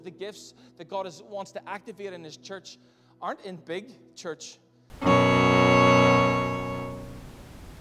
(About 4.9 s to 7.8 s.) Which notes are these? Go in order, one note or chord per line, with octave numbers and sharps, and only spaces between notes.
F#2 B2 C#5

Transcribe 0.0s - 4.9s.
the gifts that God is, wants to activate in His church aren't in big church,